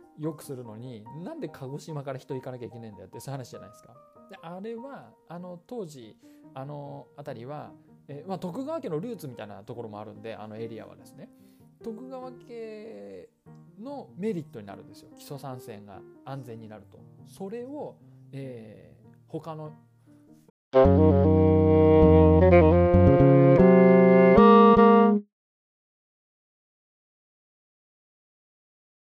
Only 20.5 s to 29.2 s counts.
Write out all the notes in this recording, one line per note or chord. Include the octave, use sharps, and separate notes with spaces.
C3
F#2 C#3
D#3
C#3
D#3
F2
F#3
F3
D#3
F3
F#2
C#3
C#3
C3 F#3
G#3 A#3
G#3 A#3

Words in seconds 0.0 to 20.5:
良くするのになんで鹿児島から人行かなきゃいけないんだよってそういう話じゃないですか。であれはあの当時あの辺りはえまあ、徳川家のルーツみたいなところもあるんであのエリアはですね。徳川家のメリットになるんですよ。基礎参戦が安全になると。それを、えー、他の